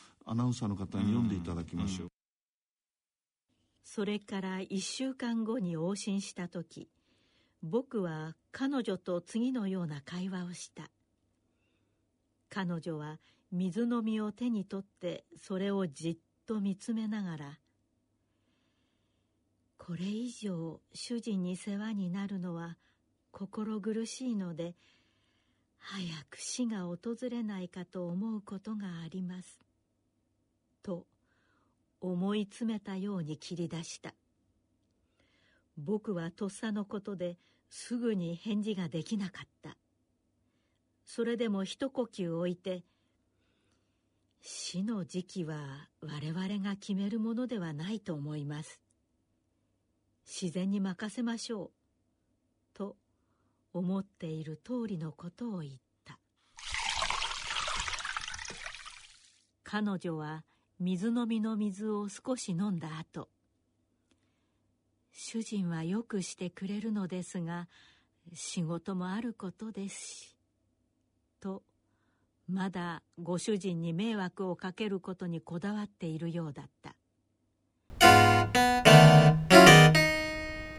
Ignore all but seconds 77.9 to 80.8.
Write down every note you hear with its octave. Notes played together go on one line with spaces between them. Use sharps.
G#2 B3 F4 F#5
B3
D3 D#3 A3 B3
F#3 C#4 E4 F4
D#3 B3 G#4 D5 D#5
D#4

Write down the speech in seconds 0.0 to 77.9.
アナウンサーの方に読んでいただきましょう。それから1週間後に往診した時 僕は彼女と次のような会話をした彼女は水飲みを手に取ってそれをじっと見つめながら「これ以上主人に世話になるのは心苦しいので早く死が訪れないかと思うことがあります」と思い詰めたように切り出した。僕はとっさのことですぐに返事ができなかった。それでも一呼吸置いて「死の時期は我々が決めるものではないと思います」「自然に任せましょう」思っている通りのことを言った。彼女は水飲みの水を少し飲んだ後主人はよくしてくれるのですが仕事もあることですしとまだご主人に迷惑をかけることにこだわっているようだった。